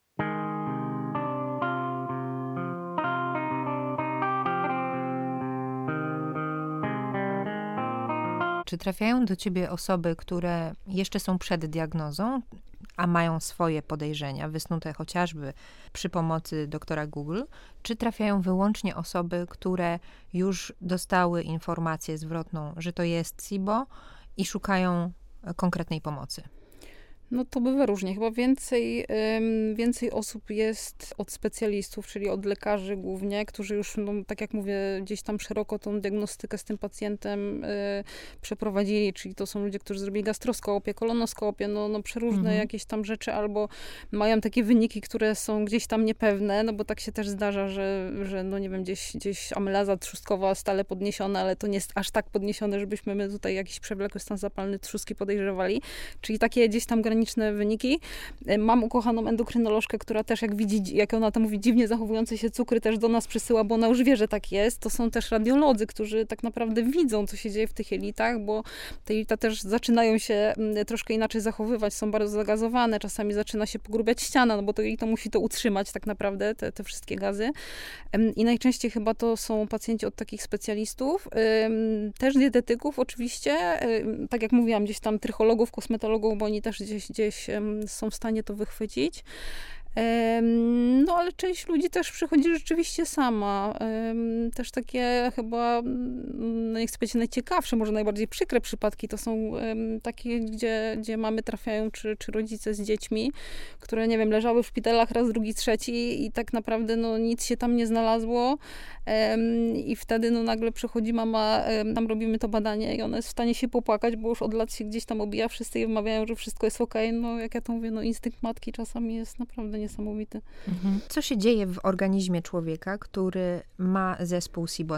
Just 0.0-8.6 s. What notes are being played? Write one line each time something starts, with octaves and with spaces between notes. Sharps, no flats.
D#3 G#3
C3
C3 D4
C3 F4
C3
F3
D#4
C3 F4
D#4
C3
D4
C3 D#4
G4
F3 G4
D4
C4
C3
C3
D#3
D#3
C3 G#3
G3
D#3
G#3
A#2 C4
D#4
F3
F4